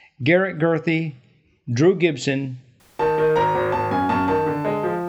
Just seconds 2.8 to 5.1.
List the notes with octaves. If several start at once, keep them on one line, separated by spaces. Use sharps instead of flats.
D#3 A5
D#3
G#1 A#5
G#1
G#1 A5
F#2 G#5
F#2 A5
D#3 A5
D3
G#3
F3